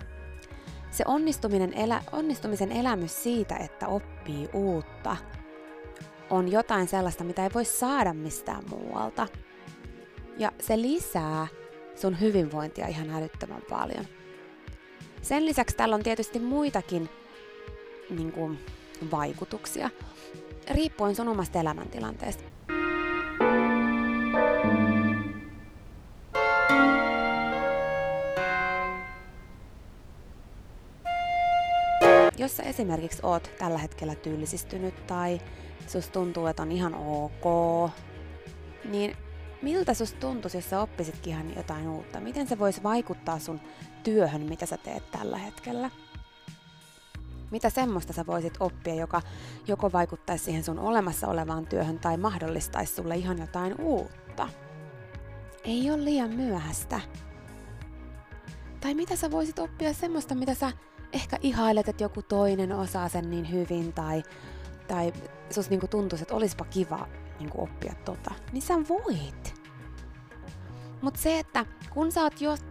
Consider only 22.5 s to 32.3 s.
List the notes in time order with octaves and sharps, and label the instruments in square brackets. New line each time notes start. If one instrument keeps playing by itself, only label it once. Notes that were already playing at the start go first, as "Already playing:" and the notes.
[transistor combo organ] D#4 F4
[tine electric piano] A#3 [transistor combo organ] D4 [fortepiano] G#4 A4 B4
[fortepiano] B4 C5 A5 [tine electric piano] D5 D#5
[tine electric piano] G#2 A3
[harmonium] A4 [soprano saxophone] C5 [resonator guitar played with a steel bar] C#5 [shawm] F5
[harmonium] D#3 [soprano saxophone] A#3 [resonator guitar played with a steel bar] C#4
[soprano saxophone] C#5
[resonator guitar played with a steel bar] F#3 [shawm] C5
[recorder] F5
[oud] F#3 G#4 D#5 [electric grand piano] F4 A#4 G5 [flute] C#5